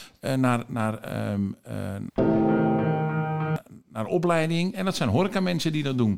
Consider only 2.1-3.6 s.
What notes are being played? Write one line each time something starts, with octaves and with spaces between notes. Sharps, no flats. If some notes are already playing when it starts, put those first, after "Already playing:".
A2 C3 D#3
D#3
D#3
D#3
D#3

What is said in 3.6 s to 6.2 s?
naar opleiding. En dat zijn horecamensen die dat doen.